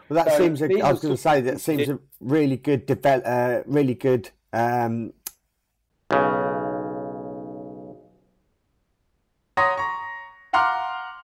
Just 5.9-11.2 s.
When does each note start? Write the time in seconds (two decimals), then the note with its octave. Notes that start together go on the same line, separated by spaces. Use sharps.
6.11 B1 C#3
9.57 C#5 F#5 A#5 C6 D#6 A#6
9.77 A#5 C#6
10.53 F5 F#5 A#5 C6 D6 F6